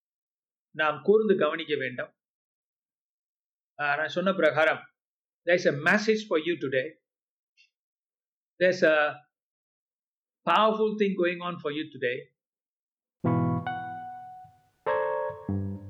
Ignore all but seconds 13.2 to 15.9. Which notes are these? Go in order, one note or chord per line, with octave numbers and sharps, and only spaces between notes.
G#2 B2 E3 F5 B5 C#6
F#5
A4 C5 D5 A#5 C#6 G#6
G2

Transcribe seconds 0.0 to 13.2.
நாம் கூர்ந்து கவனிக்க வேண்டும். ஆஹ், நான் சொன்ன பிரகாரம் there's a message for you today there's a powerful thing going on for you today